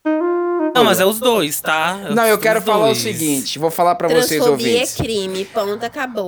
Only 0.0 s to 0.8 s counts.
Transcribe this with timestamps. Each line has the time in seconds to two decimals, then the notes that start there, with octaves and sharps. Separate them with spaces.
0.06 D#4
0.21 F4
0.60 D#4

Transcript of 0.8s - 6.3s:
Não, mas é os dois, tá? É Não, eu quero falar dois. o seguinte, vou falar pra vocês Transfobia ouvintes. é crime, ponto, acabou.